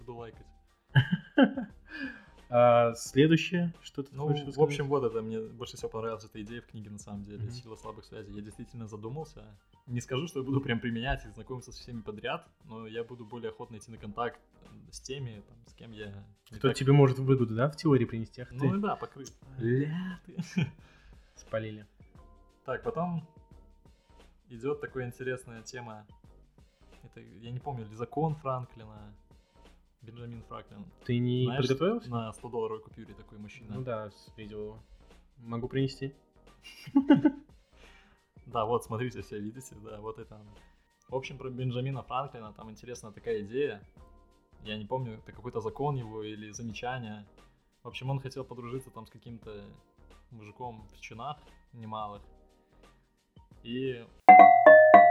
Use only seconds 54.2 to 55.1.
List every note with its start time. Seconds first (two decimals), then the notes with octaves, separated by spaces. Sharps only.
54.29 F#5
54.39 F5
54.66 D#5
54.94 F5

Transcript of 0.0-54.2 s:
буду лайкать. А, следующее, что ты Ну, хочешь в рассказать? общем, вот это мне больше всего понравилась эта идея в книге, на самом деле, Мгм. сила слабых связей. Я действительно задумался. Не скажу, что я буду прям применять и знакомиться со всеми подряд, но я буду более охотно идти на контакт э, с теми, там, с кем я... кто так- тебе может выгоду, да, в теории принести? Ах ты, Ну да, покрыть. Ля ты. спалили. Так, потом идет такая интересная тема. Это, я не помню, ли закон Франклина, Бенджамин Франклин. Ты не Знаешь, подготовился? На 100 долларовой купюре такой мужчина. Ну да, с- видел его. Могу принести. Да, вот, смотрите, все видите, да, вот это оно. В общем, про Бенджамина Франклина там интересная такая идея. Я не помню, это какой-то закон его или замечание. В общем, он хотел подружиться там с каким-то мужиком в чинах немалых. И